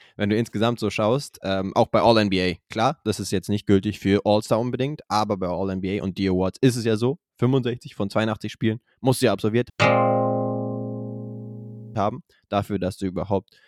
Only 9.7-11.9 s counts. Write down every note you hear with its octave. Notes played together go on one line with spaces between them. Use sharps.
A#2 G#3 C4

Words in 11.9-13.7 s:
haben, dafür, dass du überhaupt